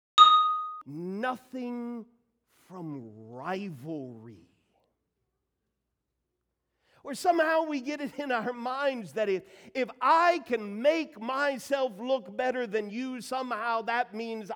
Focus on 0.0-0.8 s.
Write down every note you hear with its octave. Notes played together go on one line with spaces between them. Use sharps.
D#6